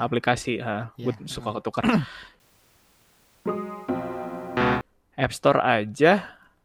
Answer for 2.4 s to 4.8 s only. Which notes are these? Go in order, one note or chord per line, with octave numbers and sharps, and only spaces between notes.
F#3 G#3 D#6
B1 F2 C4
C#2 B2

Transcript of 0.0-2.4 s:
aplikasi. Ha, yeah. gue suka ketukar.